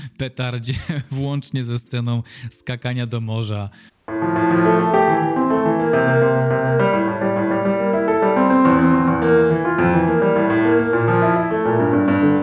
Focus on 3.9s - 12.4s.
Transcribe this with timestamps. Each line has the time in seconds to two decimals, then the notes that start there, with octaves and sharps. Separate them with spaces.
4.08 A2
4.22 F3
4.36 A2
4.51 F3
4.65 A3
4.79 A3
4.94 G4
5.08 E3
5.22 E3
5.36 C4
5.50 A3
5.65 E3
5.79 A#3
5.93 C3
6.07 A#3
6.22 C3
6.36 A#3
6.50 C3
6.65 A#3
6.79 G3
6.93 A2
7.08 A2
7.21 G3
7.36 A2
7.51 G3
7.65 G3
7.79 A#3
7.93 E4
8.08 A4
8.22 G3
8.36 C4
8.50 C4
8.65 E2
8.79 C4
8.94 E2
9.08 E2
9.22 A#3
9.36 E3
9.50 E3
9.65 F4
9.79 F2
9.94 E3
10.08 A#3
10.22 G3
10.36 A2
10.50 A2
10.65 A#3
10.79 A#3
10.93 A#2
11.08 F3
11.22 E4
11.36 E4
11.51 A3
11.65 A#2
11.79 G2
11.93 G2
12.08 G2
12.22 D3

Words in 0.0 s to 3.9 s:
petardzie, włącznie ze sceną skakania do morza,